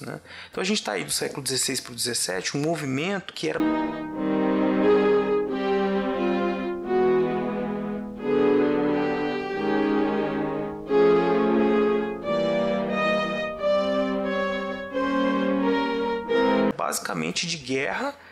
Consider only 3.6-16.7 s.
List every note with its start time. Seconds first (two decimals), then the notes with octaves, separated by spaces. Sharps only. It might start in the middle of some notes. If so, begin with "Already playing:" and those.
Already playing: E3 G3 A#3 D#4
4.15 D#3 G3 C4
4.83 G#4
5.51 G3 C4 G4
6.17 F4
6.85 E3 G#3 B3 F#4
8.20 D3 F#3 B3 D4 G#4
8.88 G4
9.56 D#3 G#3 C#4
10.90 F3 A3 C#4 G#4
11.57 G#4
12.25 E3 G3 A#3 D5
12.92 D#5
13.59 G3 C4 D5
14.27 C#5
14.95 G3 A#3 C#4 C5
15.62 A#4
16.29 E3 G#3 C4 A#4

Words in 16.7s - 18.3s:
basicamente de guerra